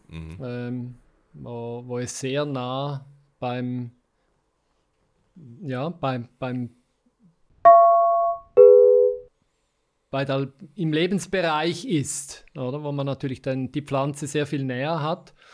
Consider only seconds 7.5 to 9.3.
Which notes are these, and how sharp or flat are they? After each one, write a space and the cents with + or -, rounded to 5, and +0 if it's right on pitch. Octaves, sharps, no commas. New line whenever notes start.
F5 -40 C#6 +0
G#4 -15 B4 +0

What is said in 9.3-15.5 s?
bei der, im Lebensbereich ist, oder? Wo man natürlich dann die Pflanze sehr viel näher hat